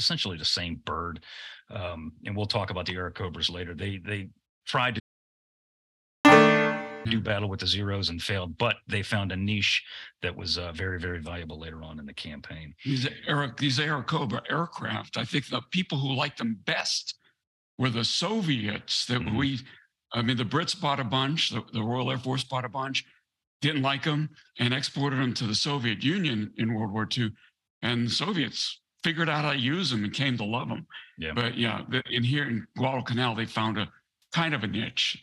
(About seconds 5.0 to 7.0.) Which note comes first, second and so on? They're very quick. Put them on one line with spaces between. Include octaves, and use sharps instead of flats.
D4 D#3 A3